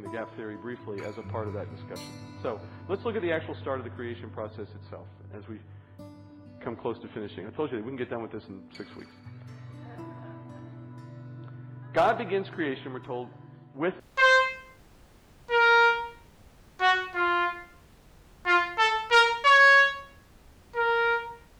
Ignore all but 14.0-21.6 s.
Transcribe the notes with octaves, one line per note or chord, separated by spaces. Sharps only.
C5
A#4
F#4
F4
F4
A4
A#4
C#5
A#4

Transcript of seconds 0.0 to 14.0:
the gap theory briefly as a part of that discussion. So let's look at the actual start of the creation process itself as we come close to finishing. I told you we can get done with this in six weeks. God begins creation, we're told, with